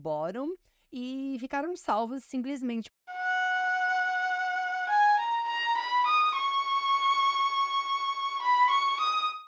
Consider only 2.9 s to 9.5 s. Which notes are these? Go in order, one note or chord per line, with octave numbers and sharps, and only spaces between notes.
F#5
G#5
A#5
A#5
B5
D#6
C#6
B5
C#6
D#6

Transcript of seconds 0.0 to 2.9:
bottom. e ficaram salvas simplesmente